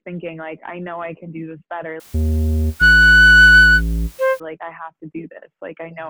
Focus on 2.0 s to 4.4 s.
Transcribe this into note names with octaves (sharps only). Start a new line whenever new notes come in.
D#2
A1 F#6
C5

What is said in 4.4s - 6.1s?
Like I have to do this. Like I know